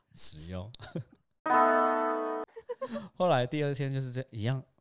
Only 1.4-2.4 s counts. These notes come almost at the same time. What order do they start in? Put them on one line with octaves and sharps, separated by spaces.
D#4 B3 A3